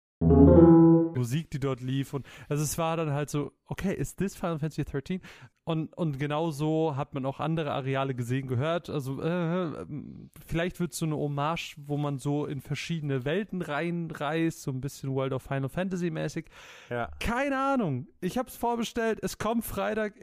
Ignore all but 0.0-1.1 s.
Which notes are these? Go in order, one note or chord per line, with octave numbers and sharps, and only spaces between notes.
E2
C#3
E2
F3
E3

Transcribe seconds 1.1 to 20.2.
Musik, die dort lief und also es war dann halt so, okay, ist this Final Fantasy 13? Und, und genau so hat man auch andere Areale gesehen, gehört. Also äh, vielleicht wird so eine Hommage, wo man so in verschiedene Welten reinreist, so ein bisschen World of Final Fantasy mäßig. Ja. Keine Ahnung. Ich hab's vorbestellt, es kommt Freitag.